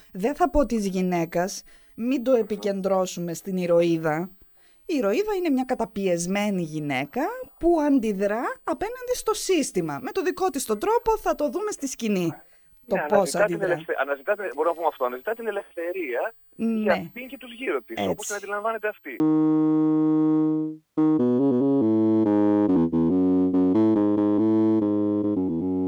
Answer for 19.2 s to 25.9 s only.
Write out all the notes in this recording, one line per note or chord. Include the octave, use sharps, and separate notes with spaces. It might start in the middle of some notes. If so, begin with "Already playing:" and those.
Already playing: D#3
D#3
B2
C#3
B2
C#3
A2
G#2
F#2
E2
E2
F#2
F#2
A2
G#2
G#2
A2
G#2
G#2
F#2
E2
F#2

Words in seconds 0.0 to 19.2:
Δεν θα πω της γυναίκας, μην το επικεντρώσουμε στην ηρωίδα. Η ηρωίδα είναι μια καταπιεσμένη γυναίκα που αντιδρά απέναντι στο σύστημα. Με το δικό της τον τρόπο θα το δούμε στη σκηνή. Το ναι, πώς αντιδρά. Αναζητά, μπορώ να πούμε αυτό, αναζητά την ελευθερία ναι. για αυτήν και τους γύρω της, Έτσι. όπως την αντιλαμβάνεται αυτή.